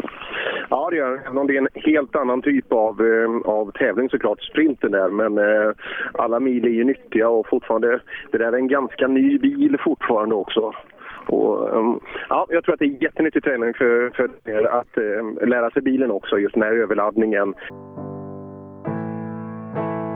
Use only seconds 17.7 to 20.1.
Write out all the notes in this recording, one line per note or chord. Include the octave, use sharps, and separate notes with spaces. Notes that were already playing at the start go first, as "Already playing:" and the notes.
Already playing: G2 D3 G3 B3
G2 D3 G3 B3
A2 E3 A3 E4
A2 E3 A3 E4